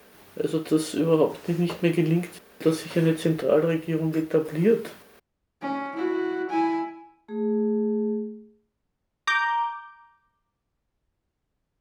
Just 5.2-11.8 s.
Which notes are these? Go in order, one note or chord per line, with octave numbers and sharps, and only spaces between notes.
C#4
E4 F#4
E4 G#5
A3 G#4
A#5 D6 G6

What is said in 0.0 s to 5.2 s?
Also dass überhaupt nicht mehr gelingt, dass sich eine Zentralregierung etabliert,